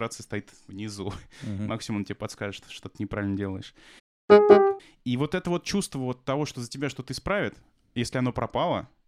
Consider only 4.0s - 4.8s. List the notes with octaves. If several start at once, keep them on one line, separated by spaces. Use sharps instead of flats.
G#3 G#4
G#3 G4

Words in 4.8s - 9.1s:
И вот это вот чувство вот того, что за тебя что-то исправят, если оно пропало,